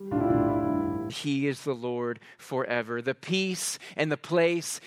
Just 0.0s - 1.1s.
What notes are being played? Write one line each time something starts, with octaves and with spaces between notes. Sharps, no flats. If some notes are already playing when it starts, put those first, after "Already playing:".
Already playing: G3
A2 D4 F4
E4
A2 D4
A2 E4
G2
G2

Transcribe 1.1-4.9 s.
he is the Lord forever. The peace and the place